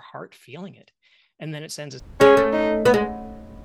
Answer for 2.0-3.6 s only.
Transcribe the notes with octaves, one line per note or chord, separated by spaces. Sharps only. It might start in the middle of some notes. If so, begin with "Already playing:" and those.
G#3 C#4
A3
D#4
B3
G#3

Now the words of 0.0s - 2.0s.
heart feeling it. And then it sends a